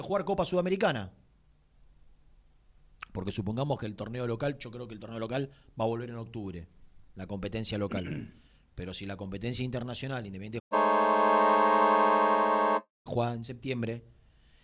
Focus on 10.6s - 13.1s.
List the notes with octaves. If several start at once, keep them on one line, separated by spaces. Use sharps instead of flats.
G#3 A3 D#4 C5 C#5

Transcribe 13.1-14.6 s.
juega en septiembre,